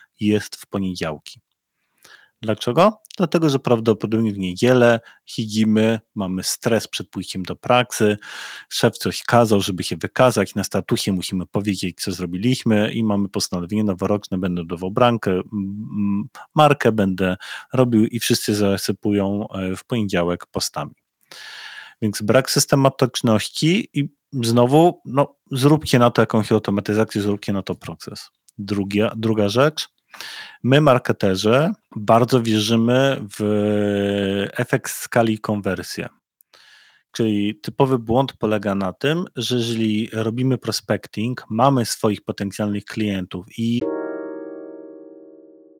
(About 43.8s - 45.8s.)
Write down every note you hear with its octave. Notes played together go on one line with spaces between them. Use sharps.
D#4 E4 F#4 G4 A#4 C#5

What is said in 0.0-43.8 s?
jest w poniedziałki. Dlaczego? Dlatego, że prawdopodobnie w niedzielę siedzimy, mamy stres przed pójściem do pracy, szef coś kazał, żeby się wykazać, na statusie musimy powiedzieć, co zrobiliśmy i mamy postanowienie noworoczne, będę dawał brankę, markę będę robił i wszyscy zasypują e, w poniedziałek postami. Więc brak systematyczności i znowu, no, zróbcie na to jakąś automatyzację, zróbcie na to proces. Drugia, druga rzecz, my marketerzy bardzo wierzymy w efekt skali konwersję. Czyli typowy błąd polega na tym, że jeżeli robimy prospecting, mamy swoich potencjalnych klientów i